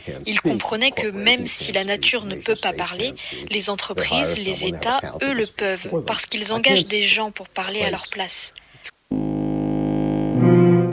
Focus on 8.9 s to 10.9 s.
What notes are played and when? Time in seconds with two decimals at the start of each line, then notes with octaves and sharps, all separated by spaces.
9.11 G#1
10.35 B2 F3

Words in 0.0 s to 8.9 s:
Ils comprenaient que même si la nature ne peut pas parler, les entreprises, les États, eux le peuvent, parce qu'ils engagent des gens pour parler à leur place.